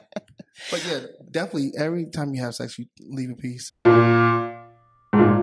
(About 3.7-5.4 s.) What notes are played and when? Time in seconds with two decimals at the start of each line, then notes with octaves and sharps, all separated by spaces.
3.85 A#2
5.13 G#2
5.19 A#2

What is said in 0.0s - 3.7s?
but yeah, definitely every time you have sex, you leave a piece.